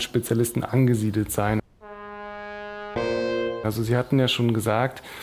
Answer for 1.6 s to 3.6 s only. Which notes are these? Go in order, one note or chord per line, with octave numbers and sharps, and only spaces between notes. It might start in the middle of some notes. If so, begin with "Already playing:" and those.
G#3
A#2 C5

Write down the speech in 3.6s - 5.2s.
Also Sie hatten ja schon gesagt,